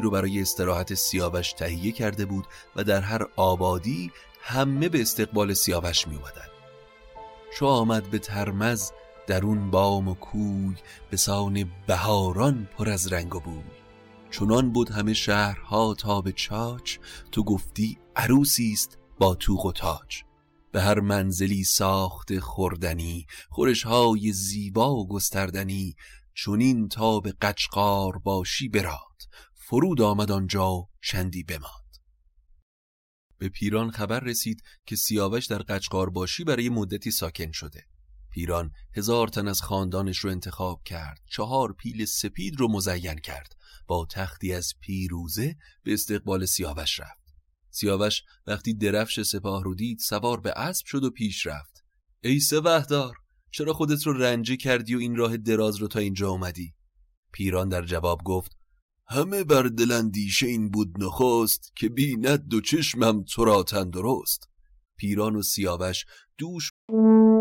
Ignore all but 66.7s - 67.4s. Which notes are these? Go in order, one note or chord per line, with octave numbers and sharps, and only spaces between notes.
A3